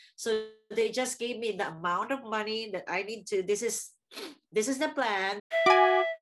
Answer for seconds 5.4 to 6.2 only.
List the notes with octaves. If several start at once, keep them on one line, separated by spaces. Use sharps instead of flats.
E5
F#4 G#5 D6